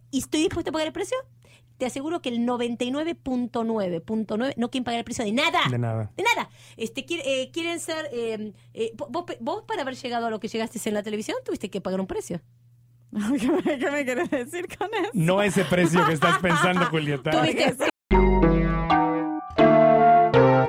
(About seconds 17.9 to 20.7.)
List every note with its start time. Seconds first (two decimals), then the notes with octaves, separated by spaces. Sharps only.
18.11 G1 G3 F#4 A#5 C7
18.42 E3
18.90 D#4 F#5 G5 D6
19.58 D#3 A3 A#3 F4 E5
19.99 F5
20.34 C3 C4 G4 A4 A#4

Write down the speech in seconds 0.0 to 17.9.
¿Y estoy dispuesto a pagar el precio? Te aseguro que el 99.9.9 no quieren pagar el precio de nada. De nada. De nada. Este, eh, quieren ser... eh, eh, vos, vos para haber llegado a lo que llegaste en la televisión tuviste que pagar un precio. ¿Qué me, qué me quieres decir con eso? No ese precio que estás pensando, Julieta. Tuviste,